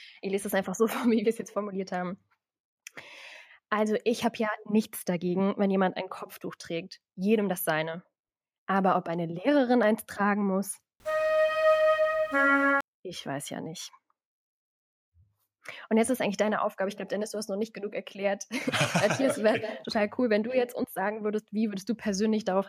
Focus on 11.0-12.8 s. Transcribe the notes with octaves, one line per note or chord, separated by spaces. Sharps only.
D#5
C#4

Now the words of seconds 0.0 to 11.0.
Ich lese es einfach so vor, wie wir es jetzt formuliert haben. Also ich habe ja nichts dagegen, wenn jemand ein Kopftuch trägt. Jedem das seine. Aber ob eine Lehrerin eins tragen muss,